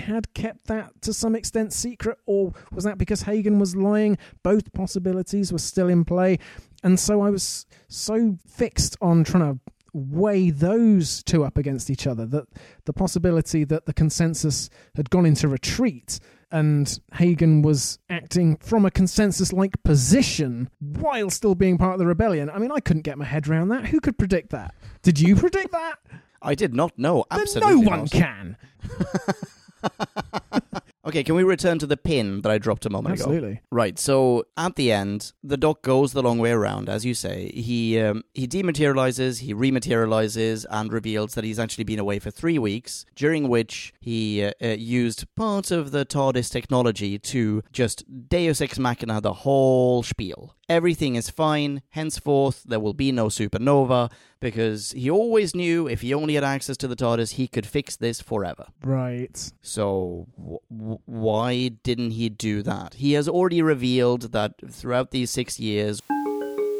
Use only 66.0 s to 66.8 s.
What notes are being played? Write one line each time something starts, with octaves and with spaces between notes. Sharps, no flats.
D4
G#4
C#5
G#4